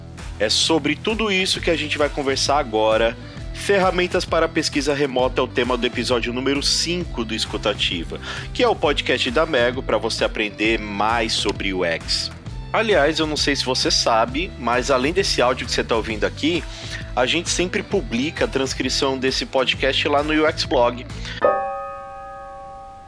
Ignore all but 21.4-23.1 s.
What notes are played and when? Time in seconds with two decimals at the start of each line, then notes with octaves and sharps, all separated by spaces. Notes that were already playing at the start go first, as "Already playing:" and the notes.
21.42 C#5 G5 D#6 A6